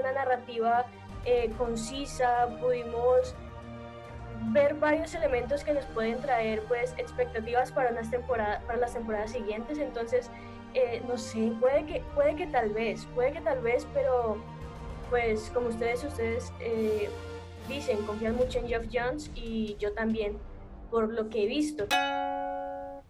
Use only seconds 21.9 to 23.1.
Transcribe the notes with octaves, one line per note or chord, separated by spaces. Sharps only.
C#4 F#5